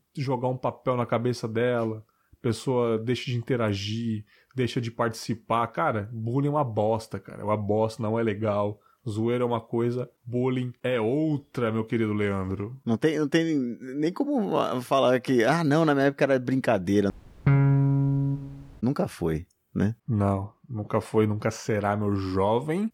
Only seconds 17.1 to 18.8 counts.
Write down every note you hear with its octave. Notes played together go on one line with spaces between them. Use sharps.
C#3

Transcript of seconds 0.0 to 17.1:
jogar um papel na cabeça dela, a pessoa deixa de interagir, deixa de participar. Cara, bullying é uma bosta, cara. É uma bosta, não é legal. Zoeira é uma coisa, bullying é outra, meu querido Leandro. Não tem, não tem nem como falar que, ah, não, na minha época era brincadeira.